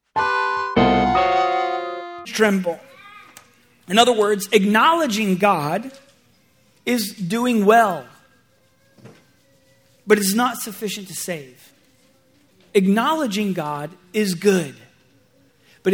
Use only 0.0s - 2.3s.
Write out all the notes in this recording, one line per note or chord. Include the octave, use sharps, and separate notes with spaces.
G4 B4 A5 C6 D6
C2 B2 F4 A4 C5 D#5 F#5
F#4 C5 C#5 D#6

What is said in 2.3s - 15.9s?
tremble. In other words, acknowledging God is doing well, but it's not sufficient to save. Acknowledging God is good, but